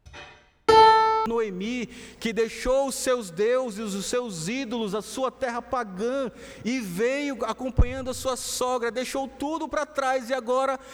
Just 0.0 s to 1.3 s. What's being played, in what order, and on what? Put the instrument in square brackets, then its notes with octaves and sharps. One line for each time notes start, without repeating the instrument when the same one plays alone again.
[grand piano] A4